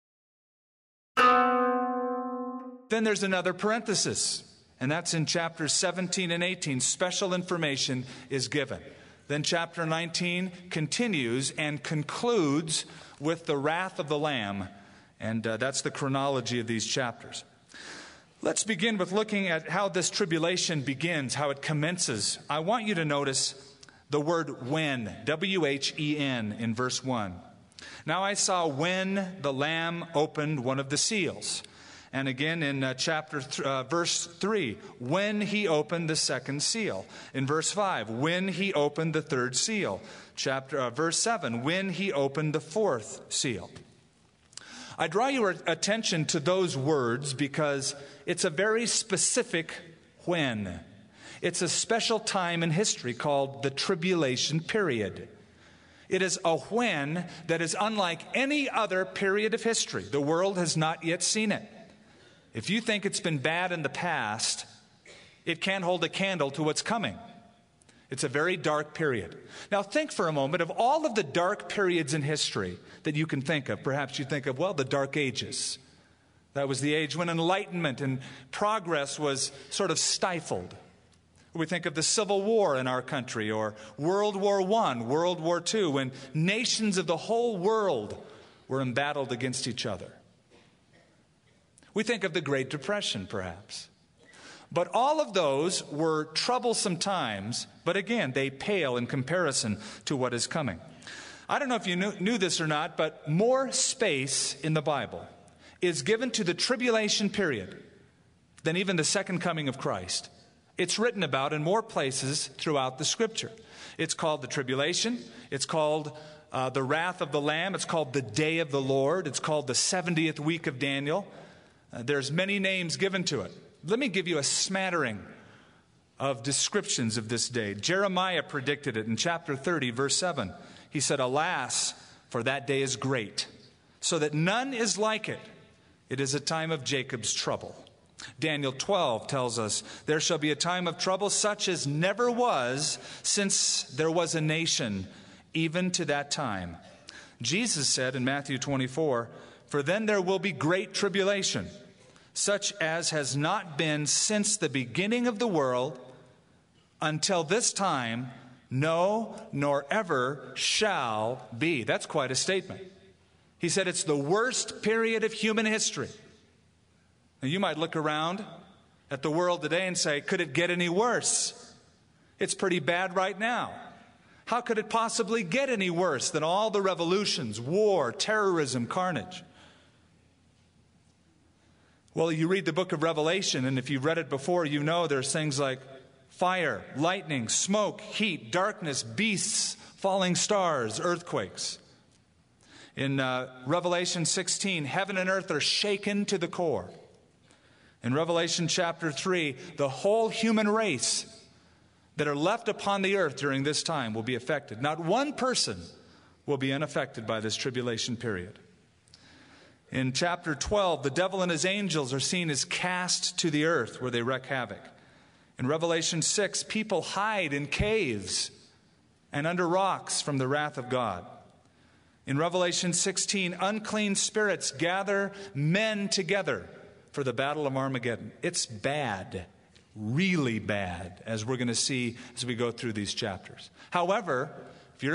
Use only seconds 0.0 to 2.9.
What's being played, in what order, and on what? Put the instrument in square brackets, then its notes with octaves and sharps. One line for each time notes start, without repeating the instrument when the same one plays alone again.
[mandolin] B3 C4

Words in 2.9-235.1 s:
then there's another parenthesis, and that's in chapters 17 and 18. Special information is given. Then chapter 19 continues and concludes with the wrath of the Lamb and uh, that's the chronology of these chapters. Let's begin with looking at how this tribulation begins, how it commences. I want you to notice the word when, W H E N, in verse 1. Now I saw when the Lamb opened one of the seals. And again in uh, chapter th- uh, verse 3, when he opened the second seal. In verse 5, when he opened the third seal. Chapter uh, verse 7, when he opened the fourth seal. I draw your attention to those words because it's a very specific when. It's a special time in history called the tribulation period. It is a when that is unlike any other period of history. The world has not yet seen it. If you think it's been bad in the past, it can't hold a candle to what's coming. It's a very dark period. Now, think for a moment of all of the dark periods in history that you can think of. Perhaps you think of, well, the Dark Ages. That was the age when enlightenment and progress was sort of stifled. We think of the Civil War in our country, or World War I, World War II, when nations of the whole world were embattled against each other. We think of the Great Depression, perhaps. But all of those were troublesome times, but again, they pale in comparison to what is coming. I don't know if you knew, knew, this or not, but more space in the Bible is given to the tribulation period than even the second coming of Christ. It's written about in more places throughout the scripture. It's called the tribulation, it's called uh, the wrath of the Lamb, it's called the day of the Lord, it's called the 70th week of Daniel. Uh, there's many names given to it. Let me give you a smattering of descriptions of this day. Jeremiah predicted it in chapter 30, verse 7. He said, Alas, for that day is great, so that none is like it. It is a time of Jacob's trouble. Daniel 12 tells us, There shall be a time of trouble such as never was since there was a nation, even to that time. Jesus said in Matthew 24, For then there will be great tribulation such as has not been since the beginning of the world until this time, no, nor ever shall be. That's quite a statement. He said it's the worst period of human history. Now, you might look around at the world today and say, could it get any worse? It's pretty bad right now. How could it possibly get any worse than all the revolutions, war, terrorism, carnage? Well, you read the book of Revelation, and if you've read it before, you know there's things like fire, lightning, smoke, heat, darkness, beasts, falling stars, earthquakes. In uh, Revelation 16, heaven and earth are shaken to the core. In Revelation chapter 3, the whole human race that are left upon the earth during this time will be affected. Not one person will be unaffected by this tribulation period. In chapter 12, the devil and his angels are seen as cast to the earth where they wreak havoc. In Revelation 6, people hide in caves and under rocks from the wrath of God. In Revelation 16, unclean spirits gather men together for the battle of Armageddon. It's bad, really bad, as we're going to see as we go through these chapters. However, if you're